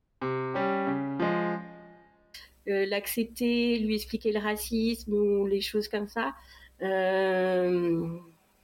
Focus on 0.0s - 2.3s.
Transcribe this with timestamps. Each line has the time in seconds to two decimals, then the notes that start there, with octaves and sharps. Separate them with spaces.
0.21 C3
0.54 G3 C#4 G4
0.87 C#3
1.20 F3 G#3